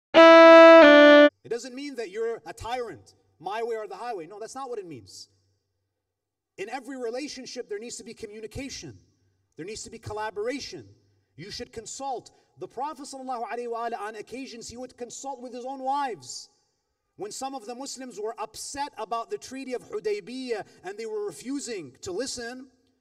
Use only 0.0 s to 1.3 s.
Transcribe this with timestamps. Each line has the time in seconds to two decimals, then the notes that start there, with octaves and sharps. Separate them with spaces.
0.15 E4
0.82 D4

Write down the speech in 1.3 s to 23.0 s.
It doesn't mean that you're a tyrant, my way or the highway. No, that's not what it means. In every relationship, there needs to be communication, there needs to be collaboration. You should consult. The Prophet, ﷺ, on occasions, he would consult with his own wives. When some of the Muslims were upset about the Treaty of Hudaybiyah and they were refusing to listen,